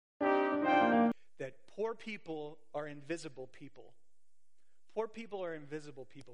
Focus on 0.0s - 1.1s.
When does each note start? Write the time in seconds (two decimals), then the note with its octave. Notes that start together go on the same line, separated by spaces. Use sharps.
0.21 C4 D4 D#4 G4
0.52 D4
0.61 D#4 F4 C5 G5
0.72 D4
0.81 A#3
0.92 A#3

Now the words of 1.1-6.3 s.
that poor people are invisible people. Poor people are invisible people.